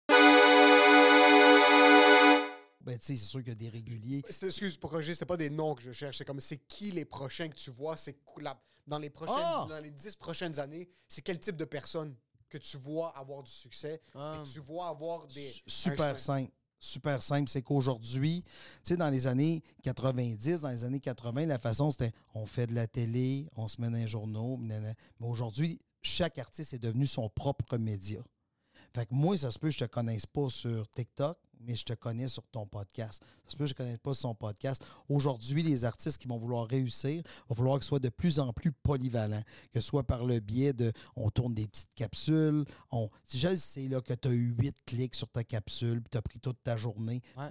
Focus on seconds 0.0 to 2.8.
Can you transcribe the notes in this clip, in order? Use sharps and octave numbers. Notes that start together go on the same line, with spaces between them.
D4 G#4 B4 F#5